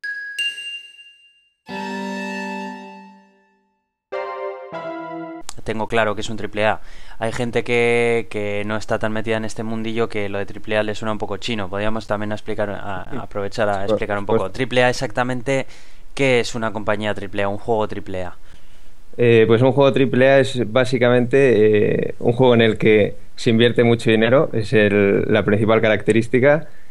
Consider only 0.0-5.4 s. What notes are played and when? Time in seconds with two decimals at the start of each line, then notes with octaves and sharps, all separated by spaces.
0.04 G#6
0.39 F7
1.69 G3 B3 A5 A#5
4.12 G4 C5 D5 F5 A#5 C6
4.72 E3 E4 E5 F5 B5